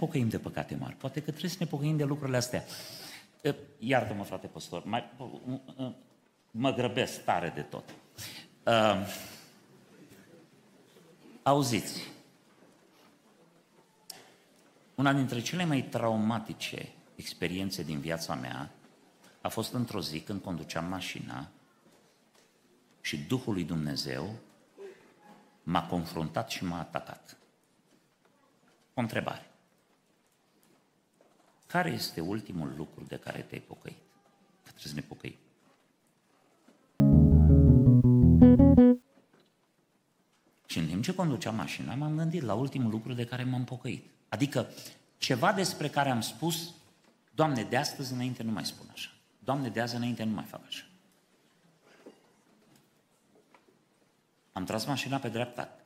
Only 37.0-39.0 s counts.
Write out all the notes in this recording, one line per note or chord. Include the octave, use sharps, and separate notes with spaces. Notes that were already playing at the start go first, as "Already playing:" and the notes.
Already playing: C#3 G#3
D#2
D#2
C#3
B2
B2
B2
E2
B2 B3
E2 C#4
B3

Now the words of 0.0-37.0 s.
pocăim de păcate mari, poate că trebuie să ne pocăim de lucrurile astea. Iartă-mă, frate păstor, mai, mă grăbesc tare de tot. Uh, auziți, una dintre cele mai traumatice experiențe din viața mea a fost într-o zi când conduceam mașina și Duhul lui Dumnezeu m-a confruntat și m-a atacat. O întrebare. Care este ultimul lucru de care te-ai pocăit? Că trebuie să ne pocăim.